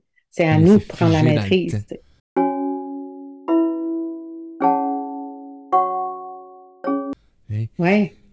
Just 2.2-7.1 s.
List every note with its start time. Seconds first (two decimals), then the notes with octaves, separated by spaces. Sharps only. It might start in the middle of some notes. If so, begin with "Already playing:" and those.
2.36 C#4 F#4 C#5 G#5
3.48 E4 B4 E5 B5
4.60 C#4 G#4 C#5 F#5 A5
5.72 F#4 C#5 F#5 C#6
6.84 C#4 G#4 C#5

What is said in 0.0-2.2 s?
C'est à nous de prendre la maîtrise.